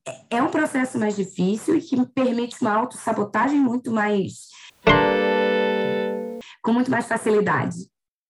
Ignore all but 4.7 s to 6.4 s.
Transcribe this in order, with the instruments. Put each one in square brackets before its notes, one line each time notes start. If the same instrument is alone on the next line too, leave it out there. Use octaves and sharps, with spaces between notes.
[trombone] G3 [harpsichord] A3 C6 [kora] A#3 D4 [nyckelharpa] A4 B4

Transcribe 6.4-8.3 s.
com muito mais facilidade.